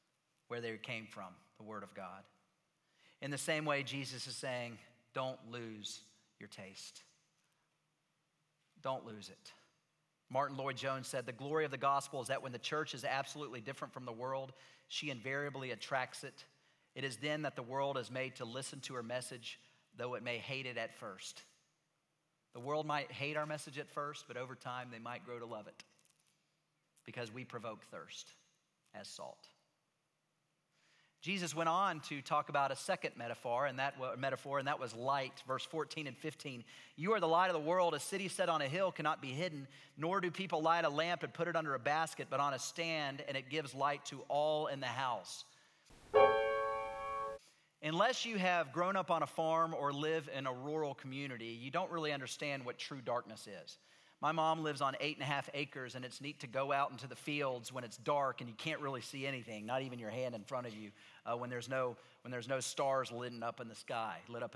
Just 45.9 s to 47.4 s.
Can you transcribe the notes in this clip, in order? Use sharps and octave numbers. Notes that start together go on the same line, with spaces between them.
A4 C#5 G5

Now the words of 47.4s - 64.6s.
Unless you have grown up on a farm or live in a rural community, you don't really understand what true darkness is. My mom lives on eight and a half acres, and it's neat to go out into the fields when it's dark and you can't really see anything, not even your hand in front of you, uh, when, there's no, when there's no stars lit up in the sky, lit up